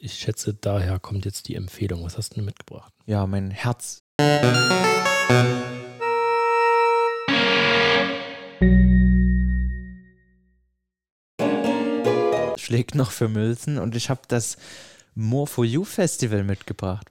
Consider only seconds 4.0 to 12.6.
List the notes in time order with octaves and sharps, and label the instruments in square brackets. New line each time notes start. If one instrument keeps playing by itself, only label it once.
[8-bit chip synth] D3
B2
F6
F#3
A4
C#5
B2
[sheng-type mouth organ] A#4 E6
[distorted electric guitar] A#3 C#4
[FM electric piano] B1 F#3 A#6
[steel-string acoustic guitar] F#3 G#3 A#3 C#4 D4
A#3 C#4 D4
F4 G#4 B4 C5 D5
D#2 D#5